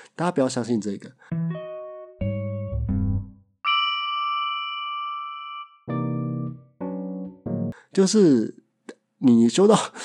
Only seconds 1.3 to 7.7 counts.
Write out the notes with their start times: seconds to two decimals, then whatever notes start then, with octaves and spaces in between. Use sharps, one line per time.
1.32 E3
1.50 F#4 D#5
2.21 G#2 G3 G#3 C#5
2.72 C#2 A2
2.88 E1 G2 G3 C4
3.65 D6 E6 D7 F#7
5.88 C3 E3 A#3 D#4 D5 D6
6.81 F#3 C#4 D4 B4
7.46 A2 D3 F3 F#3 G#3 A#3